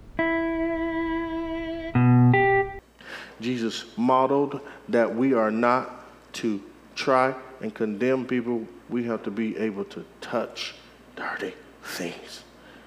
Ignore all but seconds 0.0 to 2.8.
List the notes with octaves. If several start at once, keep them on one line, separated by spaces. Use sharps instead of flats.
E4
B2
G4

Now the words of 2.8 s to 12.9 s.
Jesus modeled that we are not to try and condemn people, we have to be able to touch dirty things.